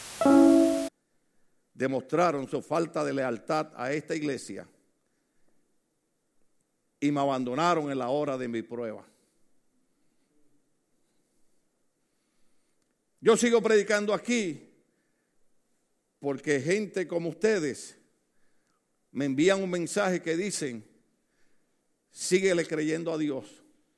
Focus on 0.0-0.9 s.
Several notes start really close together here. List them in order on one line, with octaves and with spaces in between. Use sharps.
E5 C#4 E4